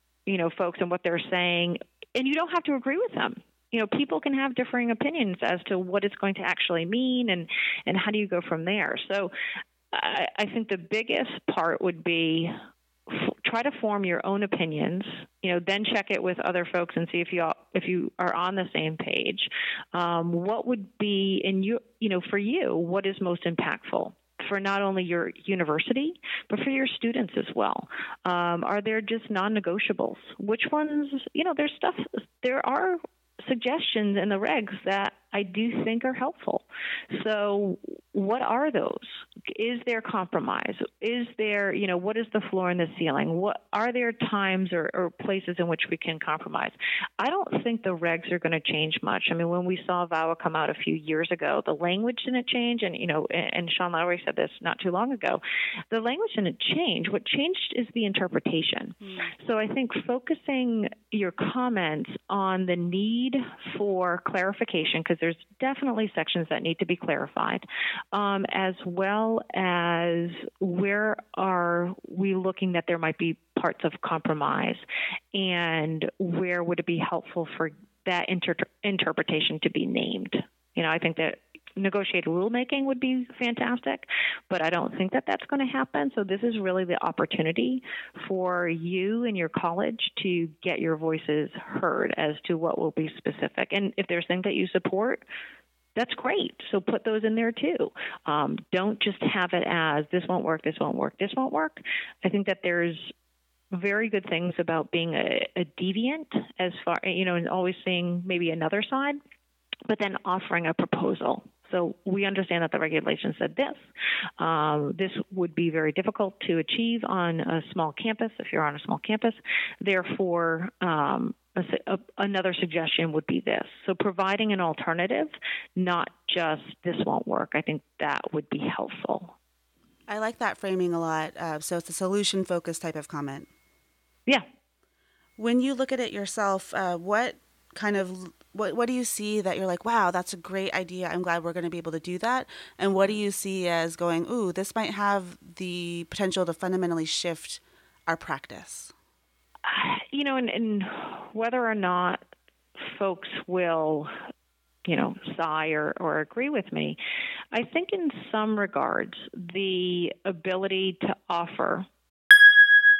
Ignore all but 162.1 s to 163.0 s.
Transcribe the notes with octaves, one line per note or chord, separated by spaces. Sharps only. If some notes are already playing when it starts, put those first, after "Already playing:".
G#6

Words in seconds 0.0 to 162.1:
you know folks and what they're saying and you don't have to agree with them. You know people can have differing opinions as to what it's going to actually mean and and how do you go from there. So I, I think the biggest part would be f- try to form your own opinions. You know, then check it with other folks and see if you if you are on the same page. Um, what would be in you you know for you what is most impactful for not only your university, but for your students as well? Um, are there just non negotiables? Which ones, you know, there's stuff, there are suggestions in the regs that I do think are helpful. So, what are those? Is there compromise? Is there, you know, what is the floor and the ceiling? What are there times or, or places in which we can compromise? I don't think the regs are going to change much. I mean, when we saw VAWA come out a few years ago, the language didn't change, and you know, and Sean Lowry said this not too long ago. The language didn't change. What changed is the interpretation. Mm. So, I think focusing your comments on the need for clarification, because there's definitely sections that need to be clarified, um, as well as where are we looking that there might be parts of compromise, and where would it be helpful for that inter- interpretation to be named. You know, I think that negotiated rulemaking would be fantastic, but I don't think that that's going to happen. So this is really the opportunity for you and your college to get your voices heard as to what will be specific. And if there's things that you support, that's great. So put those in there too. Um, don't just have it as this won't work, this won't work, this won't work. I think that there's very good things about being a, a deviant as far you know, and always seeing maybe another side, but then offering a proposal so we understand that the regulation said this. Um, this would be very difficult to achieve on a small campus if you're on a small campus. Therefore, um, another suggestion would be this. So providing an alternative, not just this won't work. I think that would be helpful. I like that framing a lot. Uh, so it's a solution focused type of comment. Yeah. When you look at it yourself, uh, what kind of what what do you see that you're like, wow, that's a great idea. I'm glad we're going to be able to do that. And what do you see as going, ooh, this might have the potential to fundamentally shift our practice? You know, and, and whether or not folks will, you know, sigh or, or agree with me, I think in some regards the ability to offer